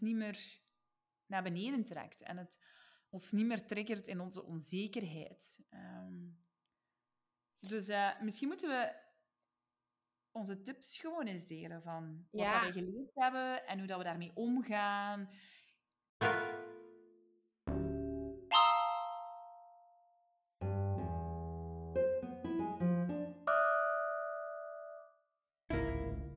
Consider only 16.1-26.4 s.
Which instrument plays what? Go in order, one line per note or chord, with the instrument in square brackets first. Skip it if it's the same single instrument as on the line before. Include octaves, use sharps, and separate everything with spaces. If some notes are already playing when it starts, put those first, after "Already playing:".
[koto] A3 B3 F4 A#4 B4
[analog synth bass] D1 [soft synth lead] C#4 [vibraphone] F#4 G4 E5
[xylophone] F5 A5 A#5 C6 D#6 E6
[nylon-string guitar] G2
E2
C5
B3
E4
G#3
F3
D4
[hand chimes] D5 E5 D6 D#6 F6 F#6
[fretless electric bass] D1 G#1 C#2 [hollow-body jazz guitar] A#3 E4